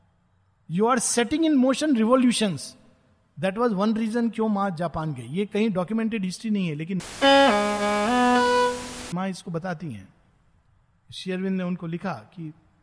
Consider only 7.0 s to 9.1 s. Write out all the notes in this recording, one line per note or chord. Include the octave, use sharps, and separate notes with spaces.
C#4
G#3
G#3
B3
B4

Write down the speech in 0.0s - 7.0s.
You are setting in motion revolution that was one reason क्यों माँ जापान गई। ये कहीं डॉक्यूमेंटेड हिस्ट्री नहीं है, लेकिन